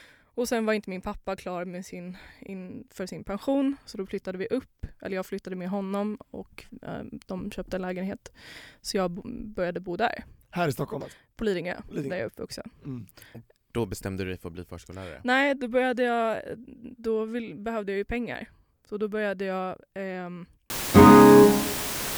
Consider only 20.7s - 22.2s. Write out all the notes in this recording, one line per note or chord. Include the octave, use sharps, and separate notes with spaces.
C#3 G#3 B3 D#4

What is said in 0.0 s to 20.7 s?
Och sen var inte min pappa klar med sin, in, för sin pension så då flyttade vi upp, eller jag flyttade med honom och eh, de köpte en lägenhet. Så jag började bo där, Här i Stockholm alltså. på Lidingö, Lidingö. där jag är uppvuxen. Mm. Då bestämde du dig för att bli förskollärare? Nej, då började jag, då vill, behövde jag ju pengar. Så då började jag ehm,